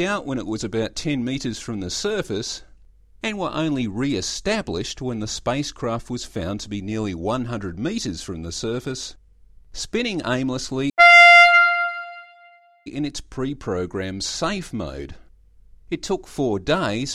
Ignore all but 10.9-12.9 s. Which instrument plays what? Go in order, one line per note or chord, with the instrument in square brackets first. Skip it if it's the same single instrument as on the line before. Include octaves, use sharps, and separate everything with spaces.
[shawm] F5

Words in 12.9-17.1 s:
in its pre programmed safe mode. It took four days